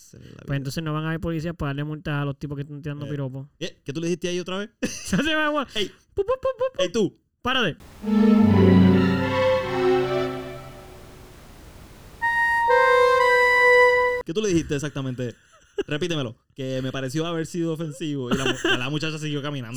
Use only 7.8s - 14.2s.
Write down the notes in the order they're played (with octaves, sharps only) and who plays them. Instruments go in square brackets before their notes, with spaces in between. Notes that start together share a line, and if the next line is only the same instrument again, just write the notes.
[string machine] G#3 A#3 A4
G2 C3 F#3 B5
A5 E6 F6 A#6
C5 A5 B5 C#6
C3 F#4 G5 E6
D5 E5
[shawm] A#5
[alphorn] B4 [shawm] C5
[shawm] B5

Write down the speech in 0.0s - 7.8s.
vida. Pues entonces no van a haber policías para darle multas a los tipos que están tirando Eh. piropos. Eh, ¿Qué tú le dijiste ahí otra vez? Se hace agua. Ey. Pu, pu, pu, pu, ¡Ey, tú! Párate.